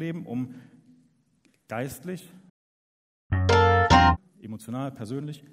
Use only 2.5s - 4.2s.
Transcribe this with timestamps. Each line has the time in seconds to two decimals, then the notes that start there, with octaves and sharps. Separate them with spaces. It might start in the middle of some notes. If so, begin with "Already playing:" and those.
3.32 F#2
3.49 A#3 A4
3.90 E2 F#3 C4 D4 F4 A#4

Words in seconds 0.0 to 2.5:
leben, um geistlich,